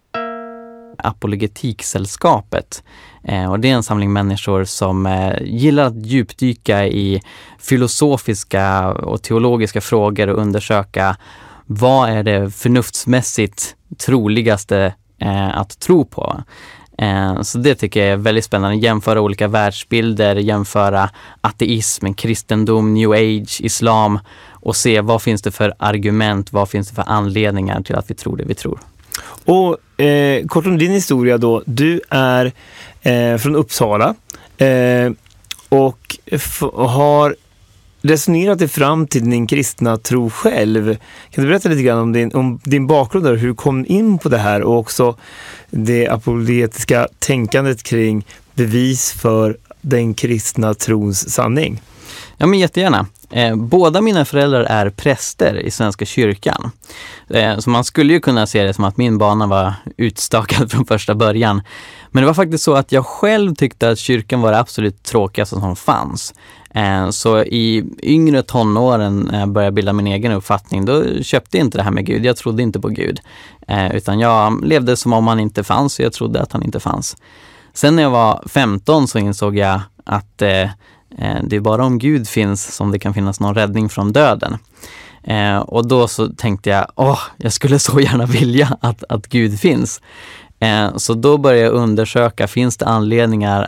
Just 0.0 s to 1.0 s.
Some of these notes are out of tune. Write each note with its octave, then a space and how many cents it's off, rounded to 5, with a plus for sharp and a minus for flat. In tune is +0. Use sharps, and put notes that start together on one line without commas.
A#3 +0 E5 +10